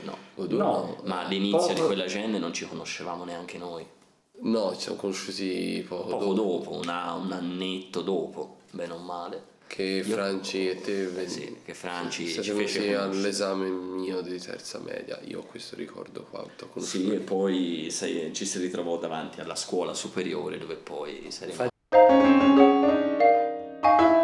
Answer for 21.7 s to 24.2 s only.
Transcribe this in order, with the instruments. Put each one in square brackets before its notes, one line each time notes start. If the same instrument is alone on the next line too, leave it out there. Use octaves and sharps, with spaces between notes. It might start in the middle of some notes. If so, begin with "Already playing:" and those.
[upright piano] D#4 [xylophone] C5 F5 A#5
[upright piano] C#4
C#4
C4
C#4
[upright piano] C#4 [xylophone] G#4 C#5 F#5
[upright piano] D4
D#4
[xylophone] A#4 D5 F5
[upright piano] D#4 [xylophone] F5 G#5 C#6
[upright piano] E4